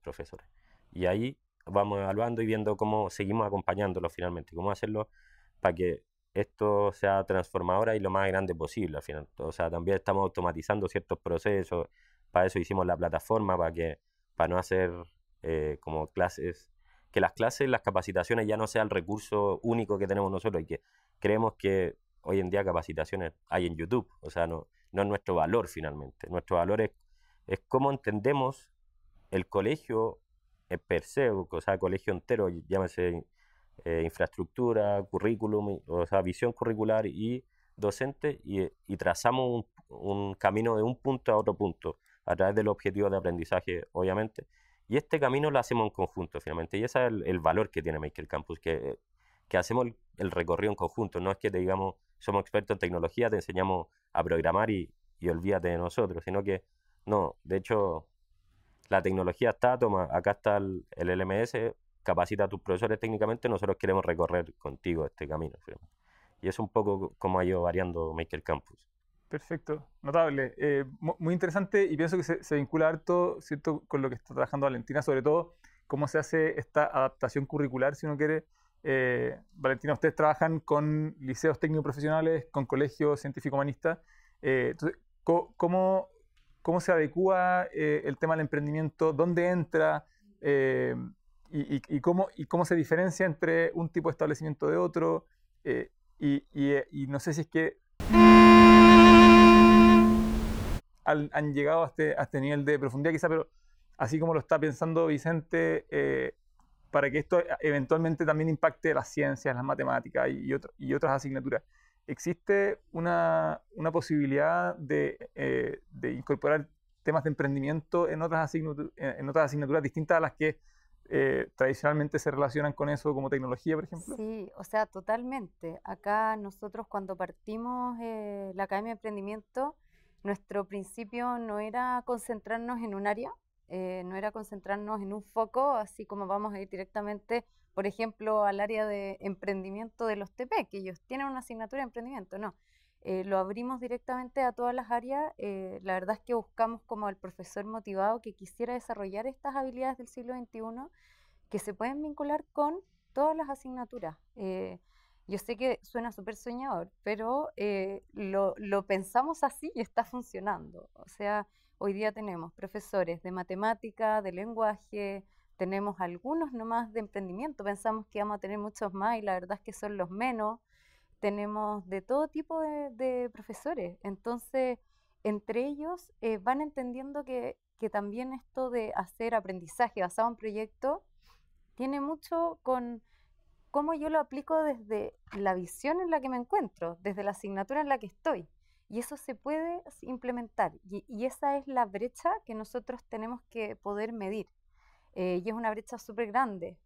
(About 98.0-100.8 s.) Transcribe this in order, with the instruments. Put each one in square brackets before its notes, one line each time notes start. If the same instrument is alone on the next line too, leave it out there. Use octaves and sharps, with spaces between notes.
[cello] A3 F4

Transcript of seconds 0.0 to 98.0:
profesores. Y ahí vamos evaluando y viendo cómo seguimos acompañándolo finalmente, cómo hacerlo para que esto sea transformadora y lo más grande posible al final. O sea, también estamos automatizando ciertos procesos, para eso hicimos la plataforma, para que para no hacer eh, como clases que las clases, las capacitaciones ya no sea el recurso único que tenemos nosotros y que creemos que hoy en día capacitaciones hay en YouTube, o sea, no, no es nuestro valor finalmente. Nuestro valor es, es cómo entendemos el colegio per se, o sea, colegio entero, llámese eh, infraestructura, currículum, o sea, visión curricular y docente, y, y trazamos un, un, camino de un punto a otro punto, a través del objetivo de aprendizaje, obviamente, y este camino lo hacemos en conjunto, finalmente. Y ese es el, valor que tiene Maker Campus, que, que hacemos el, recorrido en conjunto. No es que te digamos, somos expertos en tecnología, te enseñamos a programar y, y olvídate de nosotros, sino que, no, de hecho, la tecnología está, toma, acá está el, LMS, capacita a tus profesores técnicamente, nosotros queremos recorrer contigo este camino. Y es un poco como ha ido variando Maker Campus. Perfecto, notable. Eh, muy interesante y pienso que se, vincula harto ¿cierto? con lo que está trabajando Valentina, sobre todo cómo se hace esta adaptación curricular, si uno quiere. Eh, Valentina, ustedes trabajan con liceos técnico-profesionales, con colegios científico-humanistas. Eh, entonces, ¿cómo, ¿cómo, se adecua el tema del emprendimiento? ¿Dónde entra? Y, cómo, ¿Y cómo se diferencia entre un tipo de establecimiento de otro? y no sé si es que